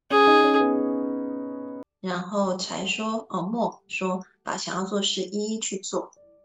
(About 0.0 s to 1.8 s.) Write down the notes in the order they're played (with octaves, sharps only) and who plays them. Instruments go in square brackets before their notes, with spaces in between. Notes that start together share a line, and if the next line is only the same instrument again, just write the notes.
[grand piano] C#4 [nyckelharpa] G#4
[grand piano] D#4
C#4
B3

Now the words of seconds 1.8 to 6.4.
然后才说哦，莫说把想要做事一一去做。